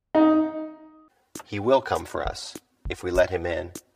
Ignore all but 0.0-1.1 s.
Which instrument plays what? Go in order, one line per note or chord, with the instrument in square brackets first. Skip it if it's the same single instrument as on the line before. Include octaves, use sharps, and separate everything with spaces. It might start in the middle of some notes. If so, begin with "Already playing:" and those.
[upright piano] D#4